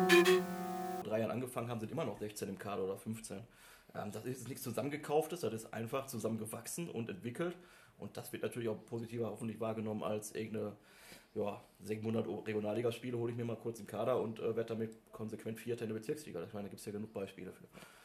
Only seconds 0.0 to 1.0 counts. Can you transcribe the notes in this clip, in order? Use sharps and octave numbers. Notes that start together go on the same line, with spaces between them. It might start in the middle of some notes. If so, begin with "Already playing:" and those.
Already playing: F3 F#3 F#4
F4
F#4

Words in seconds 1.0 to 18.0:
drei Jahren angefangen haben, sind immer noch 16 im Kader oder 15. Ähm, das ist nichts zusammengekauftes, das ist einfach zusammengewachsen und entwickelt. Und das wird natürlich auch positiver hoffentlich wahrgenommen als irgendeine ja, 700 Regionalligaspiele hole ich mir mal kurz im Kader und äh, werde damit konsequent Vierter in der Bezirksliga. Ich meine, da gibt es ja genug Beispiele für.